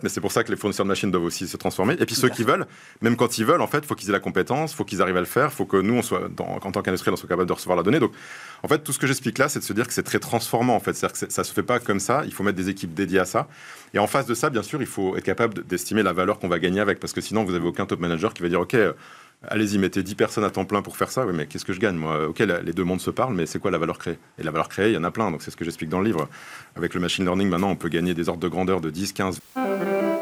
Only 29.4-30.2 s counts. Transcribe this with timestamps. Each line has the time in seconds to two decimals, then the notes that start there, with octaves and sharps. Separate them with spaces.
29.56 C4
29.65 G3
29.80 F3
29.85 G3
30.01 E4